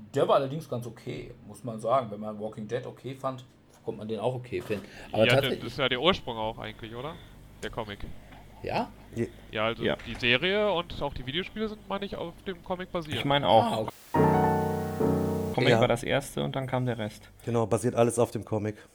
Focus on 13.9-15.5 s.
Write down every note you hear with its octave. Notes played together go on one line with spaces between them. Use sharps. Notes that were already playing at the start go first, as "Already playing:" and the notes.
F#2 D#3 F#3 A3 A#5
A5
F#5
A5
F#2 D#3 F#3 A3